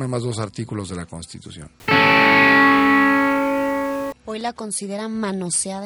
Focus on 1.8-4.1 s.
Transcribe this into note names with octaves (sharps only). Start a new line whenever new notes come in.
C#4 A4